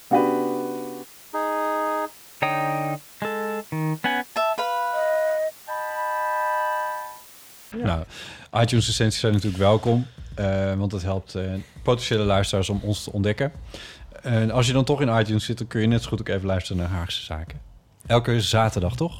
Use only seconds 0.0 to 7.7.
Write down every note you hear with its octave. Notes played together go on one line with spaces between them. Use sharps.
C#3 B3 D4 F#4 G4 B4
D#4 G#4
D3 D#4 C#5 G5 D#6
G#3 A4
D#3
B3 C#4 F#5 G#5
E5 A5
B4 F5 B5
D#5
D#5 G5 A5 B5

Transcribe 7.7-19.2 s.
Ja. Nou, iTunes recensies zijn natuurlijk welkom. eh, want dat helpt eh, potentiële luisteraars om ons te ontdekken. En als je dan toch in iTunes zit, dan kun je net zo goed ook even luisteren naar Haagse Zaken. Elke zaterdag, toch?